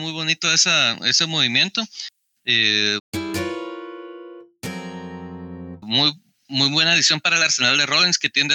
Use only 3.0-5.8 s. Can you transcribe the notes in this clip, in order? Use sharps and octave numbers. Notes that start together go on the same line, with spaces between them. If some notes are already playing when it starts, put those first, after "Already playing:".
G3 E4 G#4
F4 A#4 B4 C#5
F2 F#3 C4 A#4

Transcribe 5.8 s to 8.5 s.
muy, muy buena adición para el arsenal de Rollins, que tiende